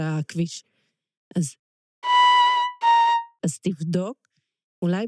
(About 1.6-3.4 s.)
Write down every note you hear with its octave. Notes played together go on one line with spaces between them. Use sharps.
B5
A#5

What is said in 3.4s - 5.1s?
אז תבדוק, אולי